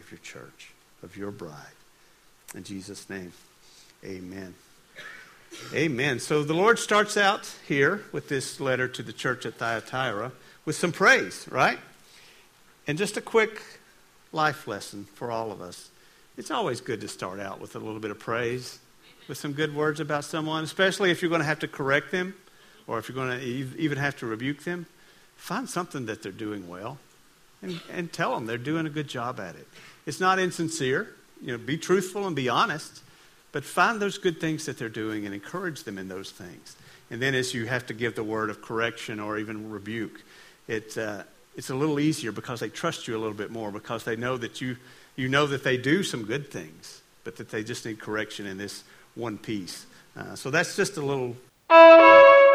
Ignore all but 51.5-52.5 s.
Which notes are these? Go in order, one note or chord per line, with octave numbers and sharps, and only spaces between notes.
E4
C#5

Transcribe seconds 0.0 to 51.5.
of your church, of your bride. In Jesus' name, amen. Amen. So the Lord starts out here with this letter to the church at Thyatira with some praise, right? And just a quick life lesson for all of us. It's always good to start out with a little bit of praise, with some good words about someone, especially if you're going to have to correct them or if you're going to even have to rebuke them. Find something that they're doing well and, and tell them they're doing a good job at it. It's not insincere. You know, be truthful and be honest but find those good things that they're doing and encourage them in those things. And then as you have to give the word of correction or even rebuke, it, uh, it's a little easier because they trust you a little bit more because they know that you, you know that they do some good things, but that they just need correction in this one piece. Uh, so that's just a little